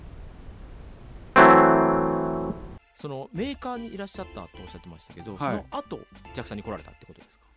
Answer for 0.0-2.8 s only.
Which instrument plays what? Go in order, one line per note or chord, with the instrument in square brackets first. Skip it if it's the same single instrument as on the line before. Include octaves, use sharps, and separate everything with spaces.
[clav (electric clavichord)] E3 F#3 A3 C4